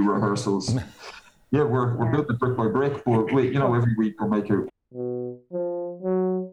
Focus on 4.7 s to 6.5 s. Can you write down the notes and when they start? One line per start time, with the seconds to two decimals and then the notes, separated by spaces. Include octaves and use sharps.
4.94 B2
5.53 F3
6.02 F#3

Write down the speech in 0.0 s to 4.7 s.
rehearsals. Yeah, we're we're building brick by brick, but we, you know every week we're making